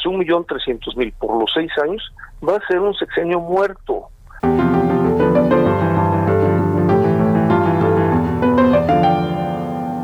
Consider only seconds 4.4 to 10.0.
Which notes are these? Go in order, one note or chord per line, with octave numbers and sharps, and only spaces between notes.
E2 G4
C3 F3 F4
E2 G4
C3 F3
E2 A4
D3 F3 B4
E2 D5
D3 F3 C5
G2
E3
G2
E3
G2 A4
D3 F3
G2
D3 F3
A2 G4
E3
A2
E3
G2 F4
E3
G2 A4
E3
E2
B2
E2 B4
B2 C5
E2 D5
D3 F3 F5
G5